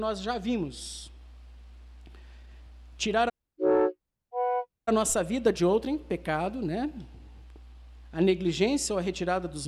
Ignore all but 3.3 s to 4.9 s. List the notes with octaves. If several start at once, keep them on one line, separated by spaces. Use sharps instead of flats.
D#4 F#4 A4 C#5
B4 F#5 B5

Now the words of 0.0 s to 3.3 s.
nós já vimos. Tirar